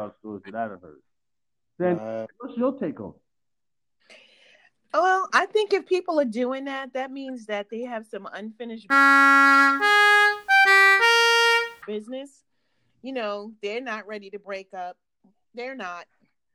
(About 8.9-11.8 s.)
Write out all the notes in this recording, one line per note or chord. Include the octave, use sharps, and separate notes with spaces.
C#4
G#4
G5
G4
A#4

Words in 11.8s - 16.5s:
business. You know, they're not ready to break up. They're not.